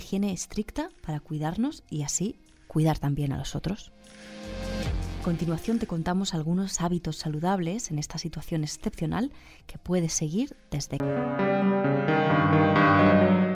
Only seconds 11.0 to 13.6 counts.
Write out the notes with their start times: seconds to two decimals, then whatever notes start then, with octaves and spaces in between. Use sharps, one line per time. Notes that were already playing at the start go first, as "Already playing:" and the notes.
Already playing: C#3 D5
11.16 B3
11.39 G3
11.62 G3
11.84 C#3
12.08 D#3
12.30 G2
12.53 D#3
12.76 G2
12.99 F#3 D#5
13.21 F#3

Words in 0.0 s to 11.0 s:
higiene estricta para cuidarnos y así cuidar también a los otros. A continuación te contamos algunos hábitos saludables en esta situación excepcional que puedes seguir desde